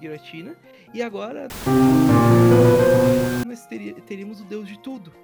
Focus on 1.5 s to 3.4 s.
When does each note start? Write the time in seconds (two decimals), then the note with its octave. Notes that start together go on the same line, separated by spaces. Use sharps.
1.66 C3 G4
1.87 D#3
2.09 A#2
2.30 F3
2.51 B2 B4
2.65 B4
2.79 C5
2.93 B2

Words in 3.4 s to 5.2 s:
nós teríamos o deus de tudo,